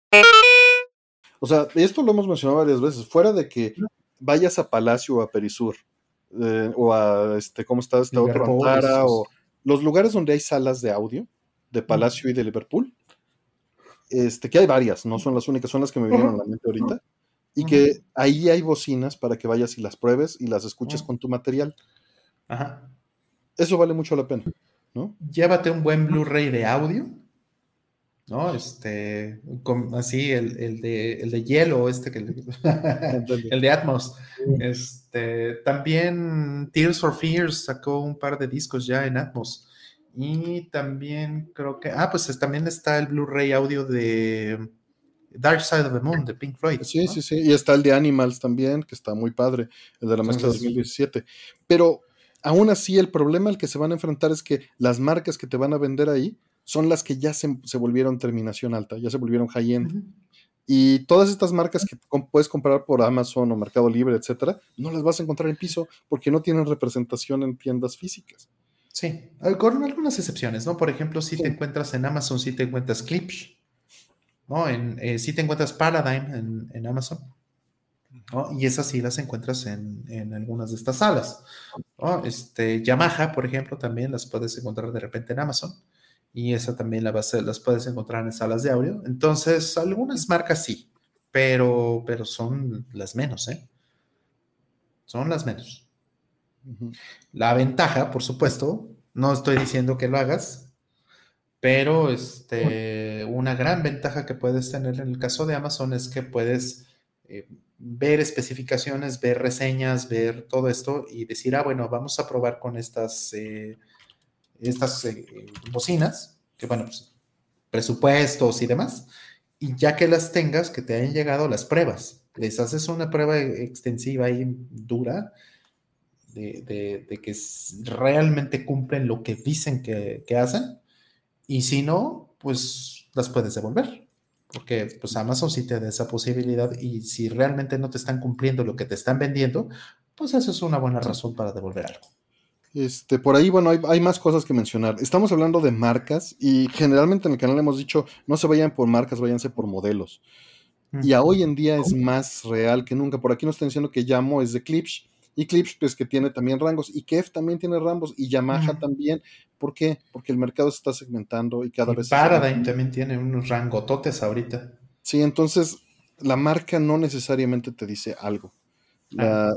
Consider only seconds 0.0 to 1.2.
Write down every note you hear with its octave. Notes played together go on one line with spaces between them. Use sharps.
G#3
A#4
A4
B4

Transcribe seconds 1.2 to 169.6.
o sea, esto lo hemos mencionado varias veces, fuera de que vayas a Palacio o a Perisur, eh, o a este, ¿cómo está este otro? o los lugares donde hay salas de audio, de Palacio y de Liverpool, este, que hay varias, no son las únicas, son las que me vinieron a la mente ahorita, y que ahí hay bocinas para que vayas y las pruebes y las escuches con tu material. Ajá. Eso vale mucho la pena, ¿no? Llévate un buen Blu-ray de audio ¿no? Este, así, el, de, el de hielo, este que el de Atmos. Este, también Tears for Fears sacó un par de discos ya en Atmos. Y también creo que, ah, pues también está el Blu-ray audio de Dark Side of the Moon de Pink Floyd. Sí, sí, sí. Y está el de Animals también, que está muy padre, el de la mezcla de 2017. Pero aún así, el problema al que se van a enfrentar es que las marcas que te van a vender ahí son las que ya se, volvieron terminación alta, ya se volvieron high-end. Y todas estas marcas que puedes comprar por Amazon o Mercado Libre, etcétera, no las vas a encontrar en piso porque no tienen representación en tiendas físicas. Sí, con algunas excepciones, ¿no? Por ejemplo, si te encuentras en Amazon, si te encuentras Clips, ¿no? En, eh, si te encuentras Paradigm en, Amazon, ¿no? Y esas sí las encuentras en, en algunas de estas salas, ¿no? Este, Yamaha, por ejemplo, también las puedes encontrar de repente en Amazon y esa también la las puedes encontrar en salas de audio. Entonces, algunas marcas sí, pero, pero son las menos, ¿eh? Son las menos. La ventaja, por supuesto, no estoy diciendo que lo hagas, pero este, una gran ventaja que puedes tener en el caso de Amazon es que puedes eh, ver especificaciones, ver reseñas, ver todo esto y decir, ah, bueno, vamos a probar con estas eh, estas eh, bocinas, que bueno, pues, presupuestos y demás, y ya que las tengas, que te hayan llegado las pruebas. Les haces una prueba extensiva y dura de, que realmente cumplen lo que dicen que, hacen, y si no, pues las puedes devolver. Porque pues Amazon sí te da esa posibilidad y si realmente no te están cumpliendo lo que te están vendiendo, pues eso es una buena razón para devolver algo. Este, por ahí, bueno, hay, más cosas que mencionar. Estamos hablando de marcas y generalmente en el canal hemos dicho, no se vayan por marcas, váyanse por modelos. Y a hoy en día es más real que nunca. Por aquí nos están diciendo que Yamo es de Klipsch Y Clips, pues que tiene también rangos, y Kef también tiene rangos, y Yamaha también. ¿Por qué? Porque el mercado se está segmentando y cada vez... Paradigm también tiene unos rangototes ahorita. Sí, entonces la marca no necesariamente te dice algo. Ah.